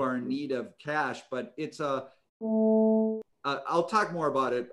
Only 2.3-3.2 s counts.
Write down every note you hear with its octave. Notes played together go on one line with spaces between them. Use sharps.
A3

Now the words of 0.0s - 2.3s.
are in need of cash. But it's a,